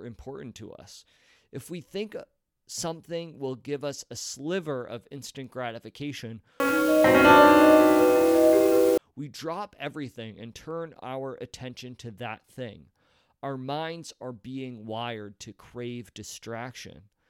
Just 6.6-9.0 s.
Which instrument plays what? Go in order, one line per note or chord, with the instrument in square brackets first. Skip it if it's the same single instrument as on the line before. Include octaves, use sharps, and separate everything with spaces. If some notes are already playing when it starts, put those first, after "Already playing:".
Already playing: [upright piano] C#4 [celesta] B4
[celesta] D#4
D#5
[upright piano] C4 [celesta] F#4
[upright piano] C#4
[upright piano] D4 [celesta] B4
[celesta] D#4
D#5
F#4
B4
E4
D#5
G4
B4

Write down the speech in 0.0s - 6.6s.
important to us. If we think something will give us a sliver of instant gratification,